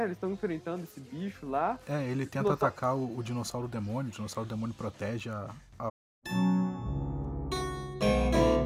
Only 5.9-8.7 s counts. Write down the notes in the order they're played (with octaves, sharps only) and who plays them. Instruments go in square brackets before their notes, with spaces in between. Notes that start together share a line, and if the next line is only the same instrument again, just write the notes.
[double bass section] B2 F#3 C#4 [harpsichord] A5
[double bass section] G#1 C#2
[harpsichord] F#4
[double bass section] B1 B2 B3 [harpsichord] G#2 D#3 G5
[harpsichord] D2 D3 E4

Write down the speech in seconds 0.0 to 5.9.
Eles estão enfrentando esse bicho lá. É, ele tenta Dinossauro- atacar o, o dinossauro demônio, o dinossauro demônio protege a, a